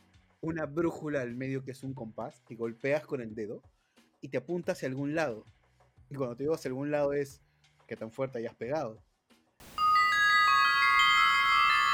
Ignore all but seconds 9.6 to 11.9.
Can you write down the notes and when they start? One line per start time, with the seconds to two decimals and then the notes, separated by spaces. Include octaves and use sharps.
9.78 D#6
9.95 B6
10.12 G#6
10.30 B6
10.48 C#6
10.65 F6
10.82 C7
10.99 G7
11.17 E6
11.34 C7
11.52 D6
11.70 A6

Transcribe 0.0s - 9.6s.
una brújula al medio que es un compás que golpeas con el dedo y te apunta hacia algún lado. Y cuando te digo hacia algún lado es que tan fuerte hayas pegado.